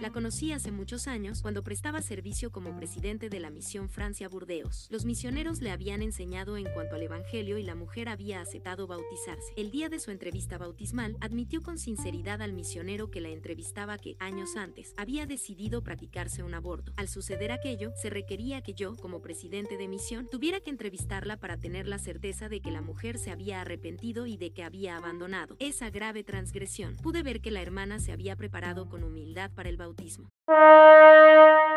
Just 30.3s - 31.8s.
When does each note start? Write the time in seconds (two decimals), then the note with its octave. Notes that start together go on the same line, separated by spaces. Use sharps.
30.51 D#4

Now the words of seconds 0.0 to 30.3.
La conocí hace muchos años cuando prestaba servicio como presidente de la misión Francia Burdeos. Los misioneros le habían enseñado en cuanto al Evangelio y la mujer había aceptado bautizarse. El día de su entrevista bautismal, admitió con sinceridad al misionero que la entrevistaba que, años antes, había decidido practicarse un aborto. Al suceder aquello, se requería que yo, como presidente de misión, tuviera que entrevistarla para tener la certeza de que la mujer se había arrepentido y de que había abandonado esa grave transgresión. Pude ver que la hermana se había preparado con humildad para el bautismo.